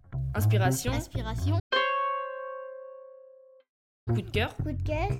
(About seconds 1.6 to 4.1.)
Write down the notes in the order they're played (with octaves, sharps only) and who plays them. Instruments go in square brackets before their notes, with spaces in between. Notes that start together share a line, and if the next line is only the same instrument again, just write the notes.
[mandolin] C5 C#5